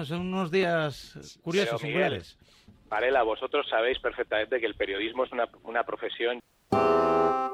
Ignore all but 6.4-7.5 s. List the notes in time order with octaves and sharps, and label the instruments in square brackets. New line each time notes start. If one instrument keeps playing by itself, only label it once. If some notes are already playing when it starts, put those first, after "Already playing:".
[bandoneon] E2 E3 [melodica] C4 [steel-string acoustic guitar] G4 [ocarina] G#4